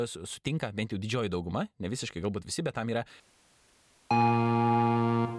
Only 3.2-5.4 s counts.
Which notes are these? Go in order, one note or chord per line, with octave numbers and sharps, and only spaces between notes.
A#2 G#5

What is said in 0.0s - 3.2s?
sutinka, bent jau didžioji dauguma, ne visiškai galbūt visi, bet tam yra